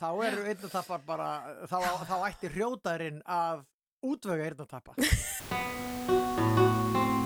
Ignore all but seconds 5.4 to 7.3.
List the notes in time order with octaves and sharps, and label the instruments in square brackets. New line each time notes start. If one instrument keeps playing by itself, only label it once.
[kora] B3
F#4
A2
F#4
C4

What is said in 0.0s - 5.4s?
þá eru eyrnatappar bara, þá, þá ætti hrjótaðurinn að útvöga eyrnatappa.